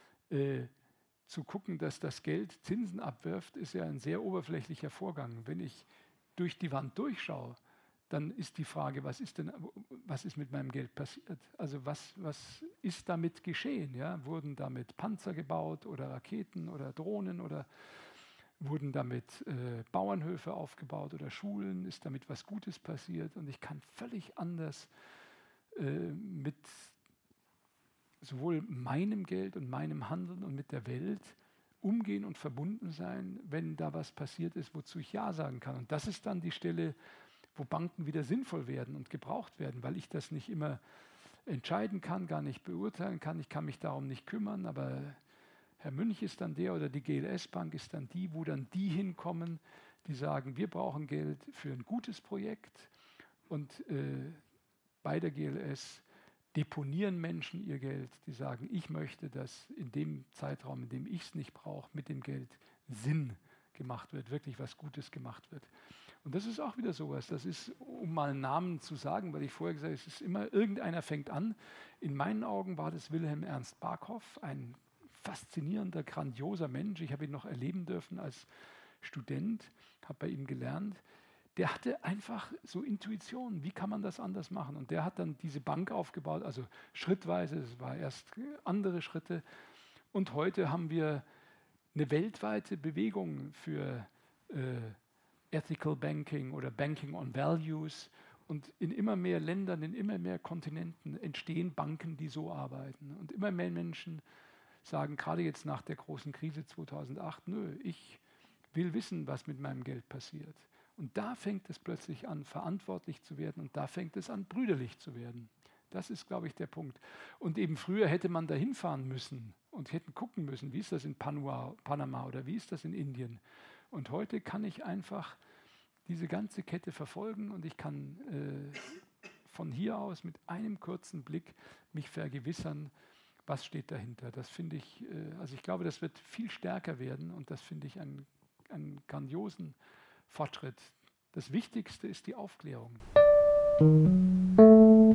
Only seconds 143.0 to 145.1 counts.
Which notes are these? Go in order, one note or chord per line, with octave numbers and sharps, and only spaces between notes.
D5
D#3
F#3
A3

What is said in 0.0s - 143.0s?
Äh, zu gucken, dass das Geld Zinsen abwirft, ist ja ein sehr oberflächlicher Vorgang. Wenn ich durch die Wand durchschaue, dann ist die Frage, was ist denn, was ist mit meinem Geld passiert? Also was, was ist damit geschehen? Ja? Wurden damit Panzer gebaut oder Raketen oder Drohnen oder wurden damit äh, Bauernhöfe aufgebaut oder Schulen? Ist damit was Gutes passiert? Und ich kann völlig anders äh, mit sowohl meinem Geld und meinem Handeln und mit der Welt umgehen und verbunden sein, wenn da was passiert ist, wozu ich Ja sagen kann. Und das ist dann die Stelle, wo Banken wieder sinnvoll werden und gebraucht werden, weil ich das nicht immer entscheiden kann, gar nicht beurteilen kann. Ich kann mich darum nicht kümmern, aber Herr Münch ist dann der oder die GLS-Bank ist dann die, wo dann die hinkommen, die sagen, wir brauchen Geld für ein gutes Projekt und äh, bei der GLS deponieren Menschen ihr Geld, die sagen, ich möchte, dass in dem Zeitraum, in dem ich es nicht brauche, mit dem Geld Sinn gemacht wird, wirklich was Gutes gemacht wird. Und das ist auch wieder sowas. Das ist, um mal einen Namen zu sagen, weil ich vorher gesagt habe, es ist immer, irgendeiner fängt an. In meinen Augen war das Wilhelm Ernst Barkow, ein faszinierender, grandioser Mensch. Ich habe ihn noch erleben dürfen als Student, habe bei ihm gelernt der hatte einfach so Intuition, wie kann man das anders machen? Und der hat dann diese Bank aufgebaut, also schrittweise, es war erst andere Schritte. Und heute haben wir eine weltweite Bewegung für äh, Ethical Banking oder Banking on Values. Und in immer mehr Ländern, in immer mehr Kontinenten entstehen Banken, die so arbeiten. Und immer mehr Menschen sagen, gerade jetzt nach der großen Krise 2008, nö, ich will wissen, was mit meinem Geld passiert. Und da fängt es plötzlich an, verantwortlich zu werden und da fängt es an, brüderlich zu werden. Das ist, glaube ich, der Punkt. Und eben früher hätte man da hinfahren müssen und hätten gucken müssen, wie ist das in Panua, Panama oder wie ist das in Indien. Und heute kann ich einfach diese ganze Kette verfolgen und ich kann äh, von hier aus mit einem kurzen Blick mich vergewissern, was steht dahinter. Das finde ich, äh, also ich glaube, das wird viel stärker werden und das finde ich einen, einen grandiosen Fortschritt. Das Wichtigste ist die Aufklärung.